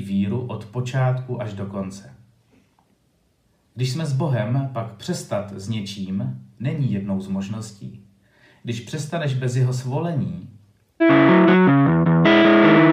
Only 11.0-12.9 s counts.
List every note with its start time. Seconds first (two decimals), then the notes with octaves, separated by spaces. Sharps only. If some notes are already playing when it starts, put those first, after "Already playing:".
Already playing: E4
11.09 C#3
11.28 F#3
11.48 F#3
11.67 C#3
11.86 E2
12.06 E2
12.25 G#3 E4
12.44 G#3
12.64 D#3